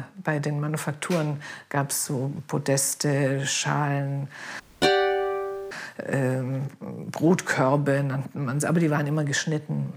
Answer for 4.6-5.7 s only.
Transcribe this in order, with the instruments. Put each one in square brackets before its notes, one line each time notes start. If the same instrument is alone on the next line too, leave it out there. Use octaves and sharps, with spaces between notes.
[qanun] G4 D5 F#5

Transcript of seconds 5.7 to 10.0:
ähm, Brotkörbe nannten man es. Aber die waren immer geschnitten.